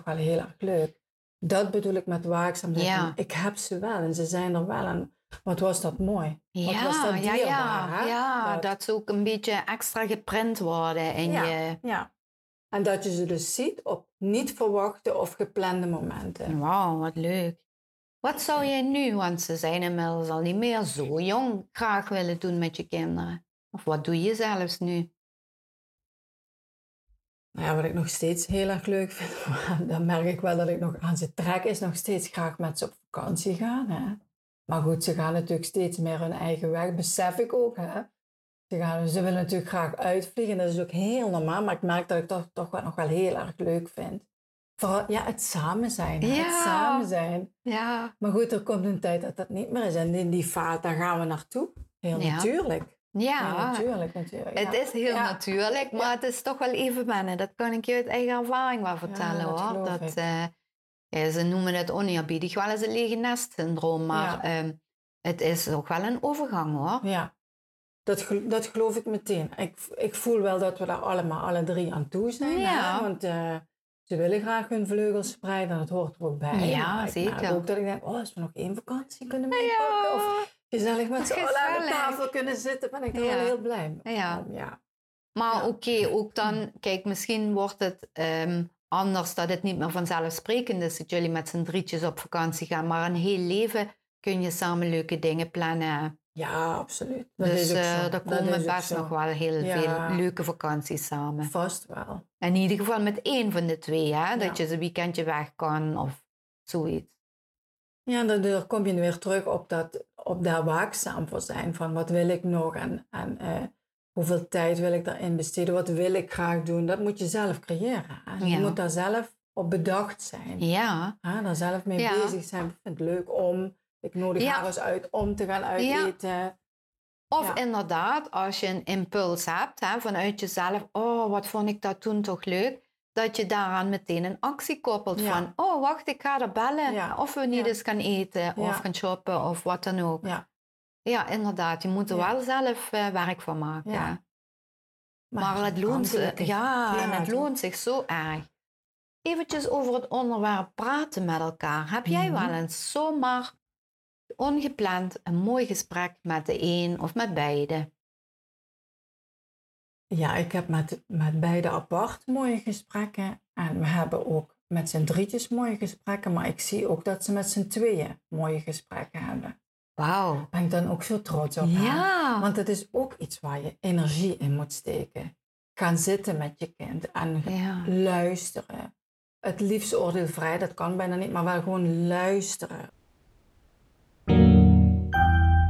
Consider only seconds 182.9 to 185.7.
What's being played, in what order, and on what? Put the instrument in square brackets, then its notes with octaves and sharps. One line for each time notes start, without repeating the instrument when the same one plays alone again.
[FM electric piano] E2 A2 D3 F#3 A#3
G1 E2 G5 G6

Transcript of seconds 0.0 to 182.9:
wel heel erg leuk. Dat bedoel ik met waakzaamheid. Ja. Ik heb ze wel en ze zijn er wel. En wat was dat mooi. Wat ja, was dat dierbaar, ja, ja. ja dat, dat, ze ook een beetje extra geprint worden in ja, je... Ja, En dat je ze dus ziet op niet verwachte of geplande momenten. Wauw, wat leuk. Wat zou jij nu, want ze zijn inmiddels al niet meer zo jong, graag willen doen met je kinderen? Of wat doe je zelfs nu? Nou ja, wat ik nog steeds heel erg leuk vind, dan merk ik wel dat ik nog aan ze trek, is nog steeds graag met ze op vakantie gaan. Hè? Maar goed, ze gaan natuurlijk steeds meer hun eigen weg, besef ik ook. Hè? Ze, gaan, ze willen natuurlijk graag uitvliegen, dat is ook heel normaal, maar ik merk dat ik dat toch wel nog wel heel erg leuk vind. Vooral, ja, het samen zijn. Ja. Het samen zijn. Ja. Maar goed, er komt een tijd dat dat niet meer is. En in die daar gaan we naartoe. Heel natuurlijk. Ja, natuurlijk, natuurlijk. Het is heel natuurlijk, maar het is toch wel even wennen. Dat kan ik je uit eigen ervaring wel vertellen hoor. Dat, uh, ja, ze noemen het oneerbiedig wel eens een lege nest syndroom, maar um, het is ook wel een overgang hoor. Ja, dat, dat geloof ik meteen. Ik, ik voel wel dat we daar allemaal alle drie aan toe zijn. Hè? Want uh, ze willen graag hun vleugels spreiden, dat hoort er ook bij. Ja, zeker. ook dat ik denk, oh, als we nog één vakantie kunnen meepakken. Of gezellig met z'n allen aan de tafel kunnen zitten, ben ik er wel heel blij mee. Ja. ja. Maar oké, ook dan, kijk, misschien wordt het um, anders dat het niet meer vanzelfsprekend is dat jullie met z'n drietjes op vakantie gaan. Maar een heel leven kun je samen leuke dingen plannen. Ja, absoluut. Dat dus uh, er komen best nog wel heel veel leuke vakanties samen. Vast wel. In ieder geval met één van de twee, hè? dat je een weekendje weg kan of zoiets. Ja, dan, dan kom je weer terug op, dat, op daar waakzaam voor zijn. Van wat wil ik nog en, en uh, hoeveel tijd wil ik daarin besteden? Wat wil ik graag doen? Dat moet je zelf creëren. Je moet daar zelf op bedacht zijn. Ja. ja daar zelf mee bezig zijn. Ik vind het leuk om. Ik nodig haar eens uit om te gaan uiteten. Of inderdaad, als je een impuls hebt hè, vanuit jezelf. Oh, wat vond ik dat toen toch leuk dat je daaraan meteen een actie koppelt van, oh wacht, ik ga er bellen. Of we niet eens gaan eten of gaan shoppen of wat dan ook. Ja, ja inderdaad, je moet er wel zelf uh, werk van maken. Maar, maar, het, loont, zich, ja, en het loont zich zo erg. Eventjes over het onderwerp praten met elkaar. Heb jij mhm. wel eens zomaar ongepland een mooi gesprek met de een of met beide? Ja, ik heb met, met beide apart mooie gesprekken. En we hebben ook met z'n drietjes mooie gesprekken. Maar ik zie ook dat ze met z'n tweeën mooie gesprekken hebben. Wauw. Ben ik dan ook zo trots op. Ja. Want het is ook iets waar je energie in moet steken. Gaan zitten met je kind en luisteren. Het liefst oordeelvrij, dat kan bijna niet, maar wel gewoon luisteren.